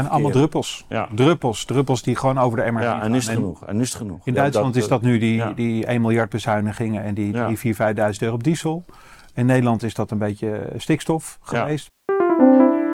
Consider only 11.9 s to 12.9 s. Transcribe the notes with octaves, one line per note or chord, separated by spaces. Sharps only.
G4
F4
E4
C4 D4
E4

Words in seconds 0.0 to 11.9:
Het zijn allemaal druppels. Ja. Druppels, druppels die gewoon over de emmer Ja, en is het genoeg. En is het genoeg. In Duitsland is dat nu die, die 1 miljard bezuinigingen en die, die 4.000, 5.000 euro op diesel. In Nederland is dat een beetje stikstof geweest.